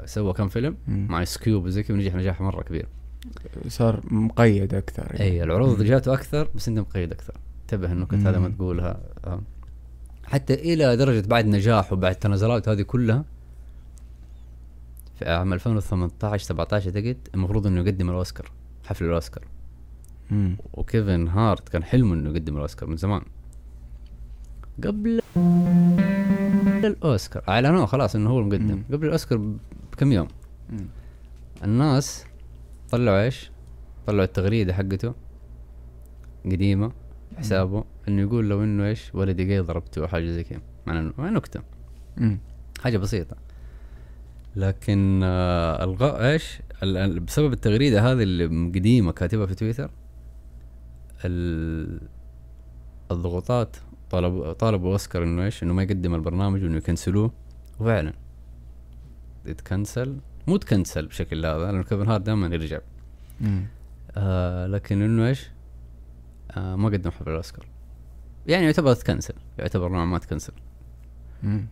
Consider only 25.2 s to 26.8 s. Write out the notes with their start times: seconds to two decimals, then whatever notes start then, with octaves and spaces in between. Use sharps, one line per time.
25.36 F3
25.66 F3
25.98 G3
26.30 G3
26.53 G3
26.66 G3